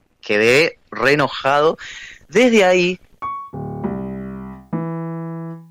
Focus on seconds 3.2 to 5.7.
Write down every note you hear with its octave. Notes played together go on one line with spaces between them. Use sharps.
C#6
D1
C2
E3